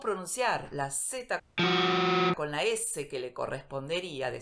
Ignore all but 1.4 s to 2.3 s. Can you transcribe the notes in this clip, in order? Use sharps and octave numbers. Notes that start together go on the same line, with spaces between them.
F3 F#4